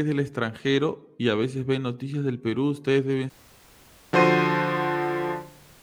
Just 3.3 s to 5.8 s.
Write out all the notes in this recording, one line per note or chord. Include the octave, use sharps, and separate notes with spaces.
D3 F3 F#4 C5 C6 D#7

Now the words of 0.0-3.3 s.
es del extranjero y a veces ve noticias del Perú, ustedes deben